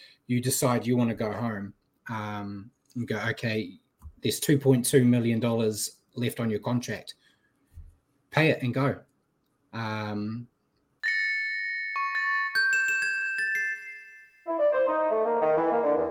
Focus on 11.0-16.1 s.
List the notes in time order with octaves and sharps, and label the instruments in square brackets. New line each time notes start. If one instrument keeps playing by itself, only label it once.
[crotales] A6 A#6 C#7
C#6
A6
[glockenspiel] G6
E7
E7
G#6
A6
C7
[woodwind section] E4
D5
C5
D#4
A3
A#3
D#3
E3
A#3
D3
E2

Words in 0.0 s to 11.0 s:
you decide you want to go home, um, and go, okay, there's two point two million dollars left on your contract. Pay it and go. Um,